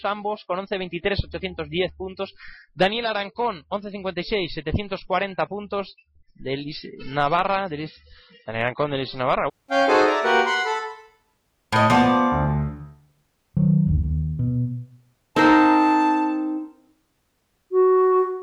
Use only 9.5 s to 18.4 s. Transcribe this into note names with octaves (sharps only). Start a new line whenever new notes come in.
C#4 F5 G5
D#4 F#4 G#4 A4 C5 G#5
D5 E5 A#5
A#3 F#4 G4 A#4 B4 F#5
F#5 B5 C6
A4 B5
A2 D#5
F3 B3 D5 F#5
D2
D#3 F3 F#3
F#1 D2
D#2
B2
C4 D#4 A#4 C5 F5 A5
F#4